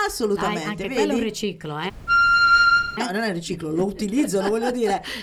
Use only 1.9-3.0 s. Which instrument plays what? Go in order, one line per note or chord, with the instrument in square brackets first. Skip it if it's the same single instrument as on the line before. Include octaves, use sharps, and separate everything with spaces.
[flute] F6